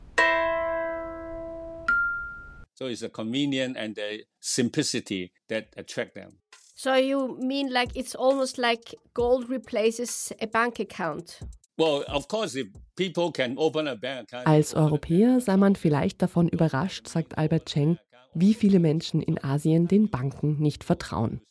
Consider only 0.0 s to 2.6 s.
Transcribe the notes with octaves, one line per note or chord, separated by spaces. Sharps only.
E4 C5 A#6
F6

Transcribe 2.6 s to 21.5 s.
So it's a convenience and the simplicity that attract them. So you mean like it's almost like gold replaces a bank account? Als Europäer sei man vielleicht davon überrascht, sagt Albert Cheng, wie viele Menschen in Asien den Banken nicht vertrauen.